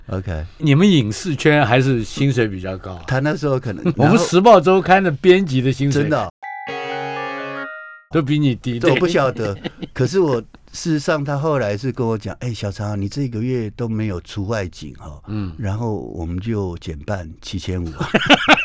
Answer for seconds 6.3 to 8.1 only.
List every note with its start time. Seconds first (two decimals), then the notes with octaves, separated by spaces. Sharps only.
6.43 G5 G#5 B6
6.68 C#4 G#4 A#4 F#5
6.88 A#4 G5 F#6
7.16 C5 D6 A6
7.38 D#5 F#6
7.55 D#6 F6 A#6